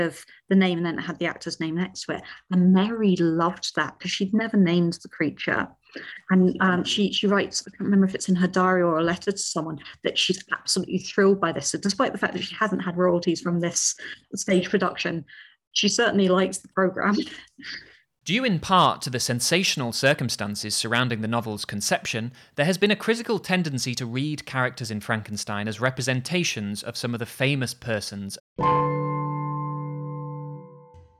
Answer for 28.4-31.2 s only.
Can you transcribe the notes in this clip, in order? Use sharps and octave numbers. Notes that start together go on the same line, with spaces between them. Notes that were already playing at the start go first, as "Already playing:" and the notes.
D3 F#3 B4 A5 C6